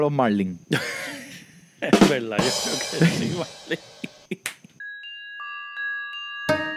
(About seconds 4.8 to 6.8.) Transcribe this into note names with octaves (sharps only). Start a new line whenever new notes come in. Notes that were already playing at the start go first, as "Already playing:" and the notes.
Already playing: G#6
F7
D6
G#6
F7
D#4 A#6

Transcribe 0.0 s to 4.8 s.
los Marlins. Es verdad, yo creo que sí, vale.